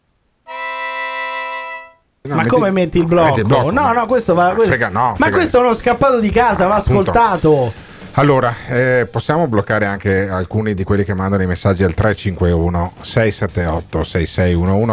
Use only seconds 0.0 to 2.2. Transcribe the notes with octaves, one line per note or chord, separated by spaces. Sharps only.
C4 E5 B5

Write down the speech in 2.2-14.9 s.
no, ma metti- come metti il blocco? metti il blocco. No, no, questo va. Ma questo- frega, no, ma frega. questo è uno scappato di casa, va ascoltato. Allora, eh, possiamo bloccare anche alcuni di quelli che mandano i messaggi al 351 678 6611.